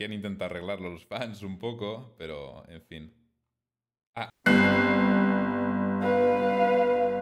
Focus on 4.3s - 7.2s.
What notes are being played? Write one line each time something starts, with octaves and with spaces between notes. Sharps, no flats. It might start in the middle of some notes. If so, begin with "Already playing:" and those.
G1 C4 F#6 C7
B4 F5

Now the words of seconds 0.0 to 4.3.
han intentado arreglarlo los fans un poco, pero en fin. Ah,